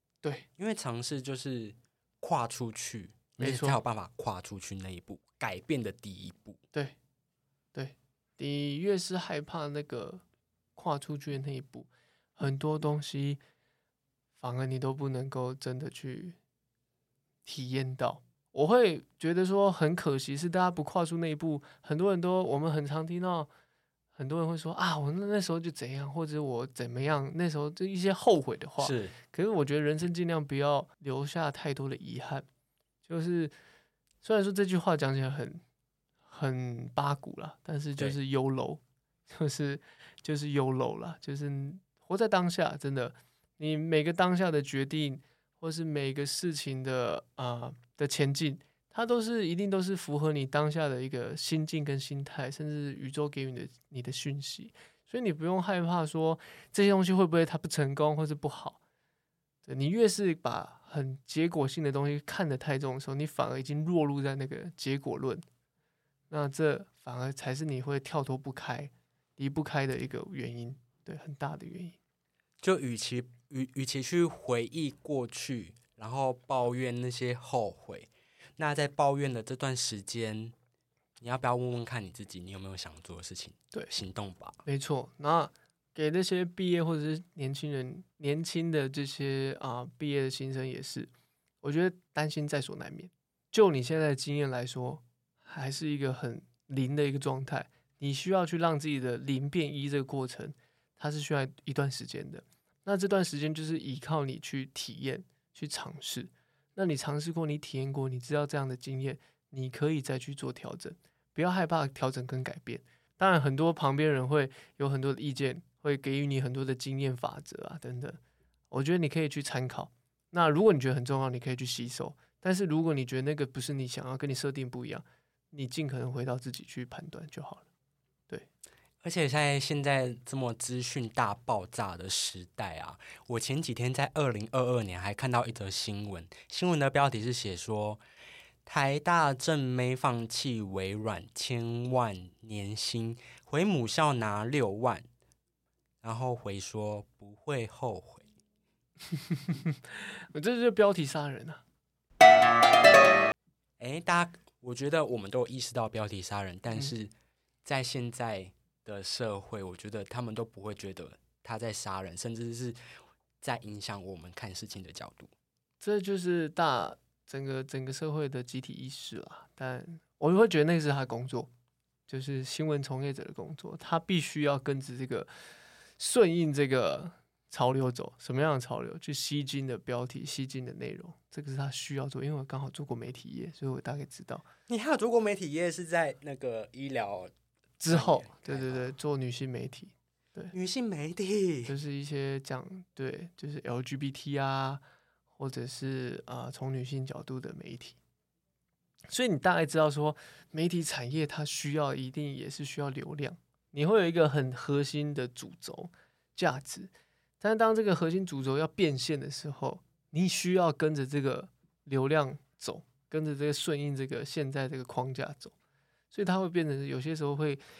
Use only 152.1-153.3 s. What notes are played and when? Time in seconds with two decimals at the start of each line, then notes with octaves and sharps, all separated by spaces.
152.21 A#2 E5 F#5
152.42 A#2
152.62 A#2 F5 G5
152.73 D#5 F5
152.84 G3 D5 E5
152.94 C#5 D#5
153.04 A2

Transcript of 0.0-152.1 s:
对，因为尝试就是跨出去，没错，才有办法跨出去那一步，改变的第一步。对，对，你越是害怕那个跨出去的那一步，很多东西反而你都不能够真的去体验到。我会觉得说很可惜，是大家不跨出那一步。很多人都，我们很常听到。很多人会说啊，我那那时候就怎样，或者我怎么样，那时候就一些后悔的话。是，可是我觉得人生尽量不要留下太多的遗憾。就是虽然说这句话讲起来很很八股了，但是就是优柔，就是就是优柔了，就是活在当下。真的，你每个当下的决定，或是每个事情的啊的前进。它都是一定都是符合你当下的一个心境跟心态，甚至宇宙给予的你的讯息，所以你不用害怕说这些东西会不会它不成功或是不好。对你越是把很结果性的东西看得太重的时候，你反而已经落入在那个结果论，那这反而才是你会跳脱不开、离不开的一个原因，对，很大的原因。就与其与与其去回忆过去，然后抱怨那些后悔，那在抱怨的这段时间，你要不要问问看你自己，你有没有想做的事情？对，行动吧。没错，那给那些毕业或者是年轻人、年轻的这些啊毕业的新生也是，我觉得担心在所难免。就你现在的经验来说，还是一个很零的一个状态，你需要去让自己的零变一这个过程，它是需要一段时间的。那这段时间就是依靠你去体验、去尝试。那你尝试过，你体验过，你知道这样的经验，你可以再去做调整，不要害怕调整跟改变。当然，很多旁边人会有很多的意见。会给予你很多的经验法则啊，等等，我觉得你可以去参考。那如果你觉得很重要，你可以去吸收。但是如果你觉得那个不是你想要，跟你设定不一样，你尽可能回到自己去判断就好了。对，而且在现在这么资讯大爆炸的时代啊，我前几天在二零二二年还看到一则新闻，新闻的标题是写说台大正妹放弃微软千万年薪，回母校拿六万。然后回说不会后悔，我 这是标题杀人啊！